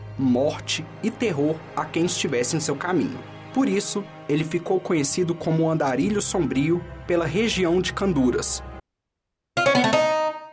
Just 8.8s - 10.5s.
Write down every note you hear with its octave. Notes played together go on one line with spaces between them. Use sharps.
F4
C#4
B3
A3
D#4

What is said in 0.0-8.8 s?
morte e terror a quem estivesse em seu caminho. Por isso, ele ficou conhecido como o Andarilho Sombrio pela região de Canduras,